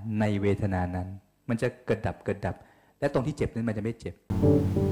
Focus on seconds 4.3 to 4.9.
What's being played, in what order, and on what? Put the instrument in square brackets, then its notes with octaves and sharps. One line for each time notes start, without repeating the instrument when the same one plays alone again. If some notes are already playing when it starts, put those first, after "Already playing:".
Already playing: [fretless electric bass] F#2 A2
[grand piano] G2 D3 G3 C#4
D3 G3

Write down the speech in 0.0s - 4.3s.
ในเวทนานั้นมันจะเกิดดับเกิดดับและตรงที่เจ็บนั้นมันจะไม่เจ็บ